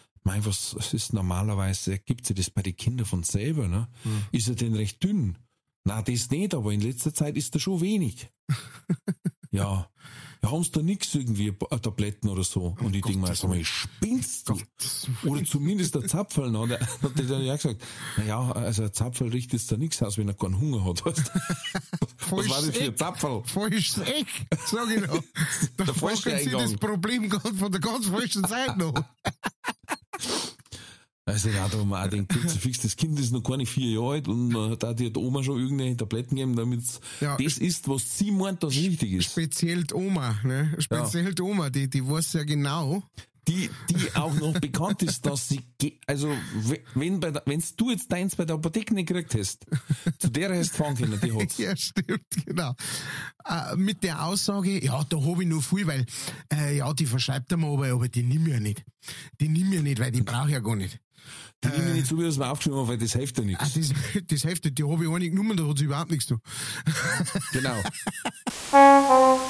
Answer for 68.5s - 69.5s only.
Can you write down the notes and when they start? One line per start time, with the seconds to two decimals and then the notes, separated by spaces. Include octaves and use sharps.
68.73 C#4
69.09 C4